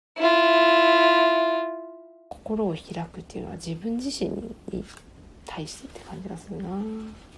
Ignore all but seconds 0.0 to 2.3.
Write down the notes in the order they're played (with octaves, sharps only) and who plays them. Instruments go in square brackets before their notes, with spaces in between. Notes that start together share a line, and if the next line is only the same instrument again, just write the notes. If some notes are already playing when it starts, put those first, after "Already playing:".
[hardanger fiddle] E4 F4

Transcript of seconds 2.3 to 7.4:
心を開くっていうのは自分自身に対してって感じがするな。